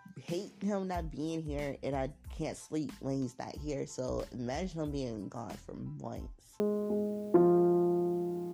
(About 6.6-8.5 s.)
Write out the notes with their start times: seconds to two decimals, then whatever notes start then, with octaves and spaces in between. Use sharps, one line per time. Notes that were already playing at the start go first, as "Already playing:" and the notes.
Already playing: G#3
6.90 G#3
7.34 F3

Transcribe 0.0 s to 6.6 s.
hate him not being here, and I can't sleep when he's not here. So imagine him being gone for months.